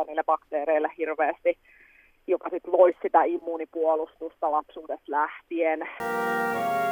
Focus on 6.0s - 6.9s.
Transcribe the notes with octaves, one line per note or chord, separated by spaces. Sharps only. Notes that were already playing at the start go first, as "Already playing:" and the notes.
Already playing: G2 F3 A#3 G4 A#4
C3 F3 G#3 C#5 F5